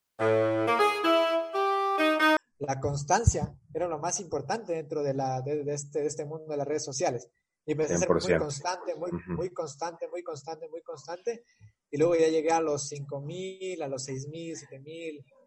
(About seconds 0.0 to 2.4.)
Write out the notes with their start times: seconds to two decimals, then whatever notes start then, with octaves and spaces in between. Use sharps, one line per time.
0.19 A2
0.67 A#3
0.78 G#4
1.03 E4
1.53 G4
1.98 D#4
2.19 D#4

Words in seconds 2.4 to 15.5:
la constancia era lo más importante dentro de, la, de, este, de este mundo de las redes sociales. Y empecé a ser muy constante, muy, muy constante, muy constante, muy constante. Y luego ya llegué a los 5.000, a los 6.000, 7.000,